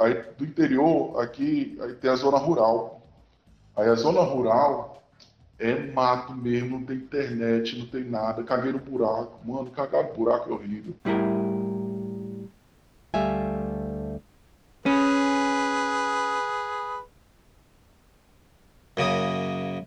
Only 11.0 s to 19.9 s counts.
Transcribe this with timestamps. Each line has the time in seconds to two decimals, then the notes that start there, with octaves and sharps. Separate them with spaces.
11.05 A2 G3 E4 G#4 A#4
13.14 D2 G3 A3 E5 F5 G#5
14.86 C#4 G#4 B4
18.97 F#2 C#3 A#3 D#6